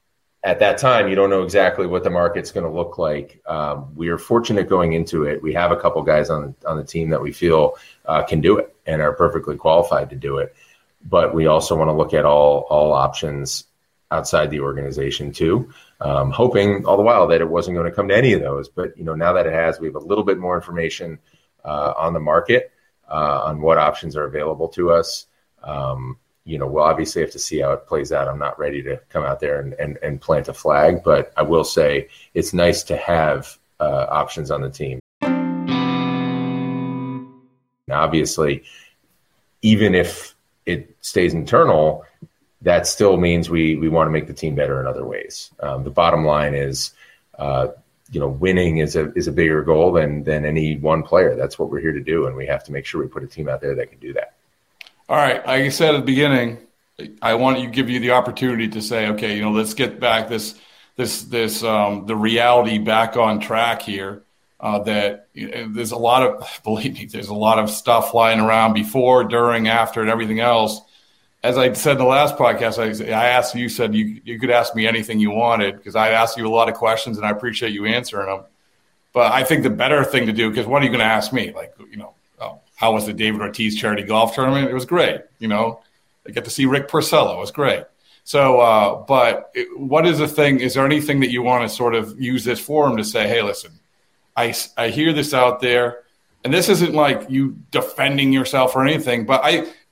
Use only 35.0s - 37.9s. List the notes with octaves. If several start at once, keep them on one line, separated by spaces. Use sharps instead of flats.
F3 C4 D4
C3 B3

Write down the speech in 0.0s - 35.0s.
at that time you don't know exactly what the market's going to look like. Um, we are fortunate going into it. We have a couple guys on on the team that we feel uh, can do it and are perfectly qualified to do it, but we also want to look at all all options outside the organization too, um, hoping all the while that it wasn't going to come to any of those. But you know now that it has, we have a little bit more information uh, on the market uh, on what options are available to us. Um, you know, we'll obviously have to see how it plays out. I'm not ready to come out there and, and, and plant a flag, but I will say it's nice to have uh, options on the team.